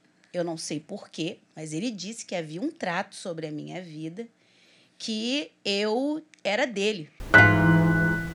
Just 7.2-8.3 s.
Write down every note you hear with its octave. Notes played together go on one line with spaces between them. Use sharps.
G#2 E3 F4 F#6 B6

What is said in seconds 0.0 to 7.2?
Eu não sei porquê, mas ele disse que havia um trato sobre a minha vida, que eu era dele.